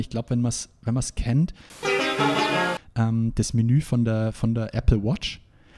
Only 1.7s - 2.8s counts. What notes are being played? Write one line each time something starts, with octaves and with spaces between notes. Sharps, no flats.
B3 G4 A#4
C4 D#4
C#3 G#3 A#4
G#3 D4 F4
F3 A#3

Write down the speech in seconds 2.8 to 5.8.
ähm, das Menü von der, von der Apple Watch,